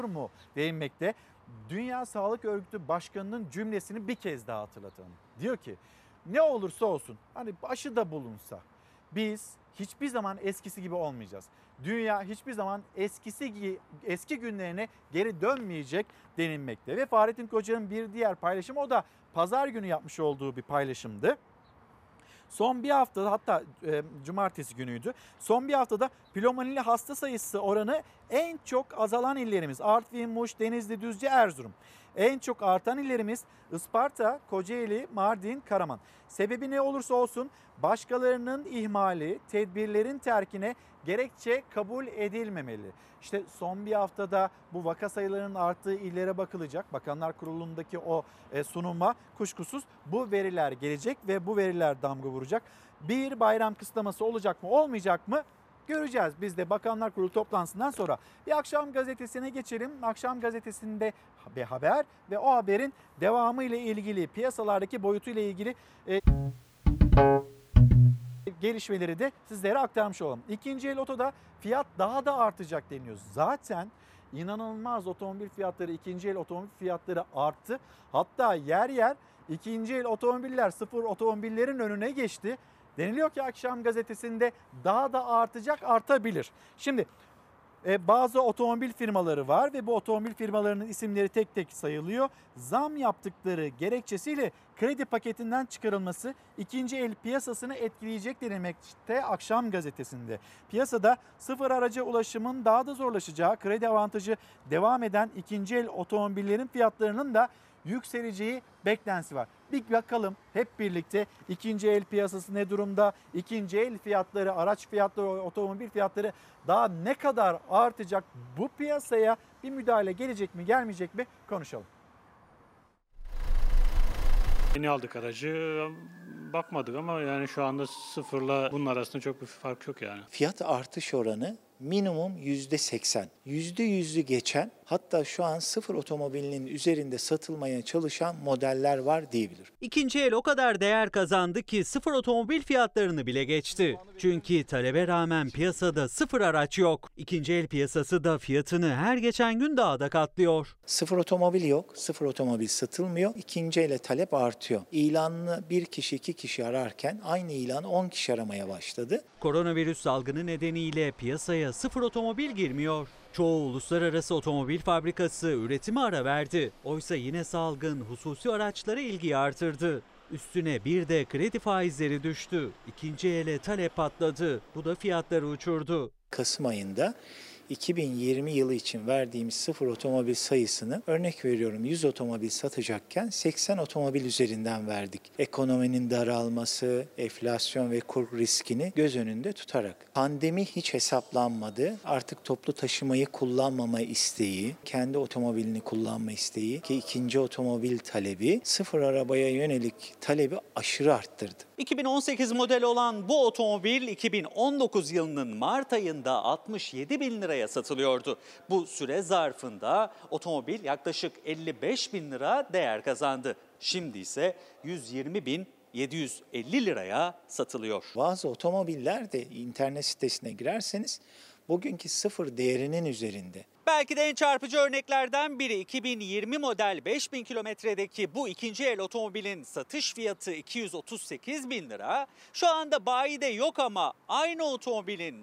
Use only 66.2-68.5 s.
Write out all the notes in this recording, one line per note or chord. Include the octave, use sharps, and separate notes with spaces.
C#3
D3
D3
B2
C#3
B2
B2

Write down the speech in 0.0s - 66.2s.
mu denilmekte. Dünya Sağlık Örgütü Başkanı'nın cümlesini bir kez daha hatırlatalım. Diyor ki ne olursa olsun hani aşı da bulunsa biz hiçbir zaman eskisi gibi olmayacağız. Dünya hiçbir zaman eskisi eski günlerine geri dönmeyecek denilmekte. Ve Fahrettin Koca'nın bir diğer paylaşımı o da pazar günü yapmış olduğu bir paylaşımdı. Son bir haftada hatta e, cumartesi günüydü. Son bir haftada pneumonili hasta sayısı oranı en çok azalan illerimiz Artvin, Muş, Denizli, Düzce, Erzurum. En çok artan illerimiz Isparta, Kocaeli, Mardin, Karaman. Sebebi ne olursa olsun başkalarının ihmali, tedbirlerin terkine gerekçe kabul edilmemeli. İşte son bir haftada bu vaka sayılarının arttığı illere bakılacak. Bakanlar Kurulu'ndaki o e, sunuma kuşkusuz bu veriler gelecek ve bu veriler damga vuracak. Bir bayram kısıtlaması olacak mı olmayacak mı Göreceğiz biz de Bakanlar Kurulu toplantısından sonra. Bir akşam gazetesine geçelim. Akşam gazetesinde bir haber ve o haberin devamı ile ilgili piyasalardaki boyutu ile ilgili e,